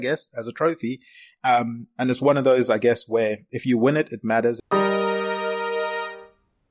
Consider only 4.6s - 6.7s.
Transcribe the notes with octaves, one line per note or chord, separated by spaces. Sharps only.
G3 A#4 D#5 D#6 A#6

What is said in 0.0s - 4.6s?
guess, as a trophy. Um, and it's one of those, I guess, where if you win it, it matters.